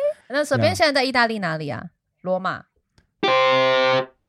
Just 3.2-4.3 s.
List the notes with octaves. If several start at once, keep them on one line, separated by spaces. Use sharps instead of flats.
G4 C5